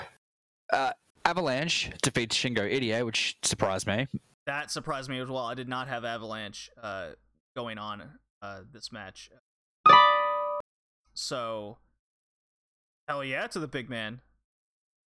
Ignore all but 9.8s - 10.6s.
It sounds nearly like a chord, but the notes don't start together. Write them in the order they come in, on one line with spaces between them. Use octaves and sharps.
D#6 D5 B5